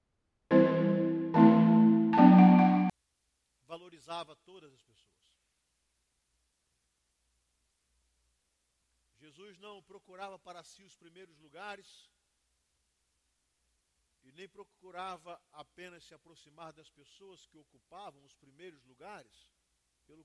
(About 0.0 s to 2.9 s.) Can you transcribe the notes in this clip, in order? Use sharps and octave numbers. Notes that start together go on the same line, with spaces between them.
E3 G3 C4 E4 C5
E3 A3 C4 E4 A5
A5
F#3 B3 D4 G5
F#5
F#5